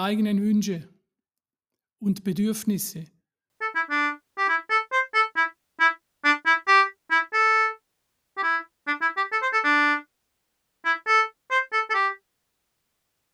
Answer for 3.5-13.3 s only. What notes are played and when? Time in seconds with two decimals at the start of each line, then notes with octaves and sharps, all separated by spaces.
3.61 A4
3.75 E4
3.91 D4
4.38 G4
4.49 E4
4.70 A4
4.92 C5
5.14 A4
5.36 E4
5.80 E4
6.25 D4
6.46 E4
6.68 G4
7.11 E4
7.33 A4
8.38 G4
8.43 E4
8.87 D4
9.02 E4
9.17 G4
9.32 A4
9.42 C5
9.53 A4
9.64 D4
10.85 E4
11.07 A4
11.51 C5
11.73 A4
11.90 A4
11.94 G4